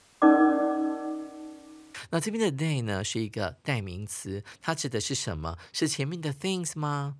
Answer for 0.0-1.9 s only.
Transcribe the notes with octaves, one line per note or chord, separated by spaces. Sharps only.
C#4 D#4 A#4 D5 D#5 D6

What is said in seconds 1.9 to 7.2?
那这边的 day 呢是一个代名词，它指的是什么？是前面的 things 吗？